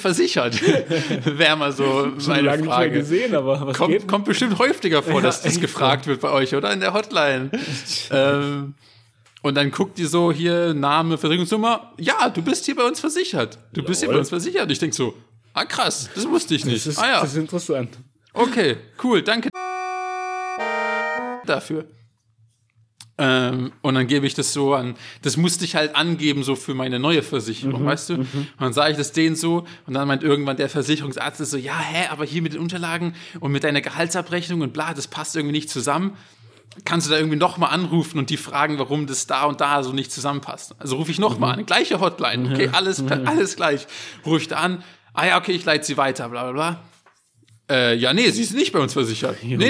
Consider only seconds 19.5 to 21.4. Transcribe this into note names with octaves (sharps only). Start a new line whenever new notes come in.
F#4 D6
A3 A#4 D#5 F5 G5
B3